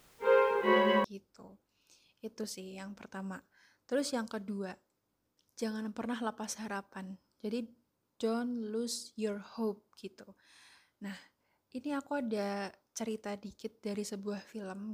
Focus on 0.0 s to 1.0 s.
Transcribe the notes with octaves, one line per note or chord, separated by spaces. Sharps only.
G#4 A#4 C5
G#3 A3 F#4 C5 C#5 B5